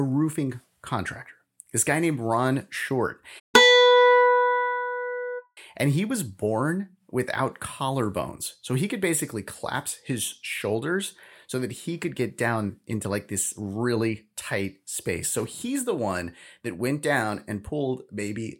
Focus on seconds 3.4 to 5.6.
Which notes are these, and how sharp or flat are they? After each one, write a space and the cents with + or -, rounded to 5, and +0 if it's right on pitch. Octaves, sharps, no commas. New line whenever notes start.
B4 -5